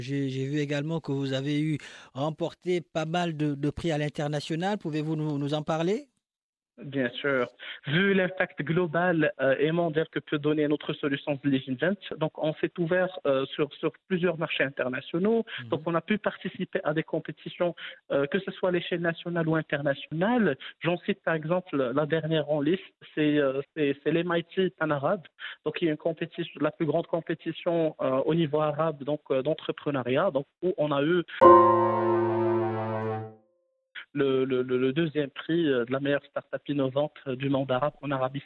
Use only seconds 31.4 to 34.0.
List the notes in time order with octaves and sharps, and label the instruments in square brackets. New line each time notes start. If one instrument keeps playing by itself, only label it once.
[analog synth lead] A2 [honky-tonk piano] F4 F#4 A#5 [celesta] C5 C#5 C6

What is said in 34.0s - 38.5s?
le, le, le deuxième prix de la meilleure start-up innovante du monde arabe en Arabie